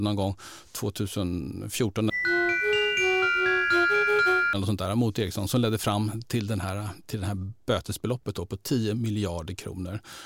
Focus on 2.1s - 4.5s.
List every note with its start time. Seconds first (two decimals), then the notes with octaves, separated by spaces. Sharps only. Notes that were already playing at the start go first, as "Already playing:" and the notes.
Already playing: B6
2.25 F4 F#6
2.49 D7
2.62 G#4
2.73 F7
2.97 F#4 D7
3.22 F6
3.34 F#4
3.46 G#6
3.70 F4 F6
3.89 G#4 D7
4.06 G#4
4.19 F6
4.26 F#4